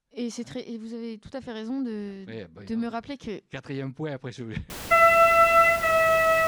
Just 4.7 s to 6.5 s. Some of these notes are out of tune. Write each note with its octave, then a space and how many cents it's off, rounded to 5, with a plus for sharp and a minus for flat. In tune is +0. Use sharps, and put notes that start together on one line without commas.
E5 +25
E5 -25